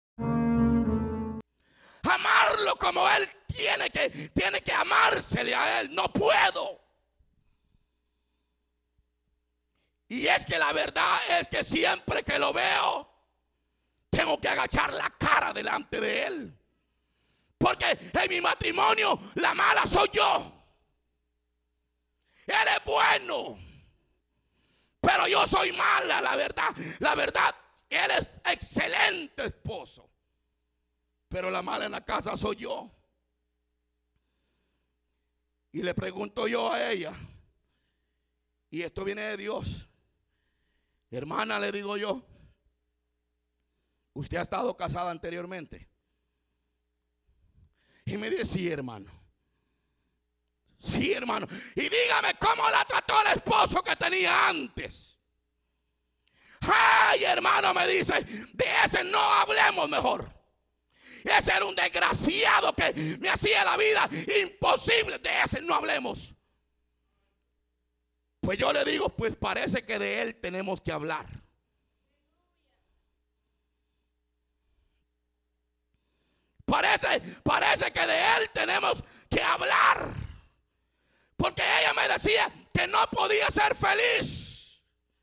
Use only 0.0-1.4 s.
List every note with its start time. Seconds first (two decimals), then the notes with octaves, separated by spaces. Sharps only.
0.21 D#2 C#3 A#3
0.54 D2 C#3
0.85 E2 C3 A3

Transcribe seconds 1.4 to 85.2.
amarlo como él tiene que, tiene que amársele a él, no puedo. Y es que la verdad es que siempre que lo veo, tengo que agachar la cara delante de él. Porque en mi matrimonio la mala soy yo. Él es bueno. Pero yo soy mala, la verdad. La verdad, él es excelente esposo. Pero la mala en la casa soy yo. Y le pregunto yo a ella. Y esto viene de Dios. Hermana, le digo yo, ¿usted ha estado casada anteriormente? Y me dice, sí, hermano. Sí, hermano. Y dígame cómo la trató el esposo que tenía antes. Ay, hermano, me dice, de ese no hablemos mejor. Ese era un desgraciado que me hacía la vida imposible. De ese no hablemos. Pues yo le digo, pues parece que de él tenemos que hablar. Parece, parece que de él tenemos que hablar. Porque ella me decía que no podía ser feliz.